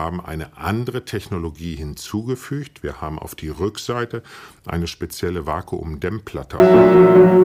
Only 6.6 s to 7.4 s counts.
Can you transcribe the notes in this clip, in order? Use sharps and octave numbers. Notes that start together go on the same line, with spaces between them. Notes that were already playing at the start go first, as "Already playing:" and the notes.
Already playing: F#3 E5
A#2
F#3
F#3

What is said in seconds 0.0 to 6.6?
haben eine andere Technologie hinzugefügt. Wir haben auf die Rückseite eine spezielle Vakuumdämmplatte